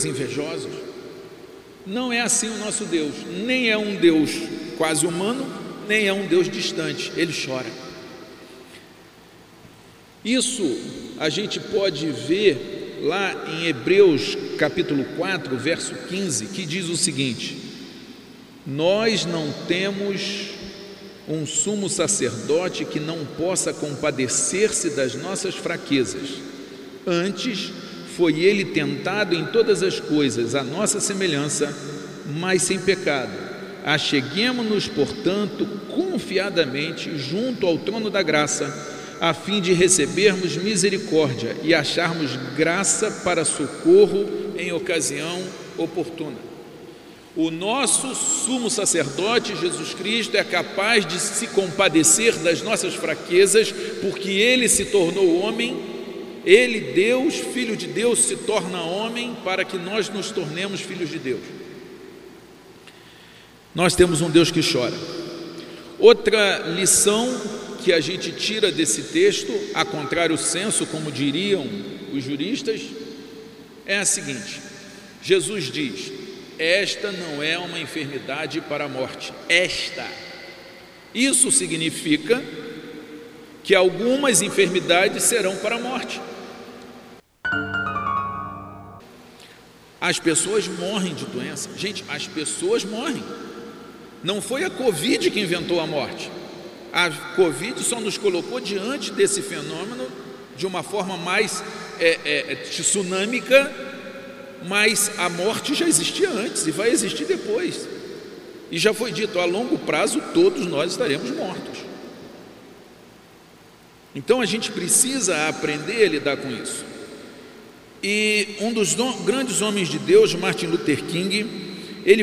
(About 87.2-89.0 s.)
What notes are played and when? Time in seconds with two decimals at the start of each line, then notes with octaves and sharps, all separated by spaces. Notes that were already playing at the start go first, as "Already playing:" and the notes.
87.45 F#6
87.52 G2 D3 F6
87.74 F6
87.86 D#6
87.95 D6
88.06 C#6
88.17 D#6